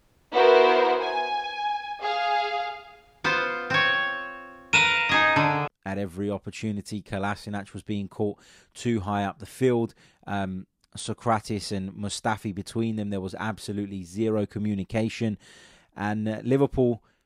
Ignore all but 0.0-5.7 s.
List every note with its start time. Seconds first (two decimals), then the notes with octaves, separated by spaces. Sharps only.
0.32 B3 E4 F#4 A#4 C5
1.01 G#5
2.01 G#4 F5
3.24 B3 F4 C5
3.70 C4 C#5
4.73 A#4 B4 F5 D#7 E7
5.09 D#4 G#4 D#5
5.36 D3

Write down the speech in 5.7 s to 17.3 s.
at every opportunity. Kolasinac was being caught too high up the field. Um, Sokratis and Mustafi between them, there was absolutely zero communication. And uh, Liverpool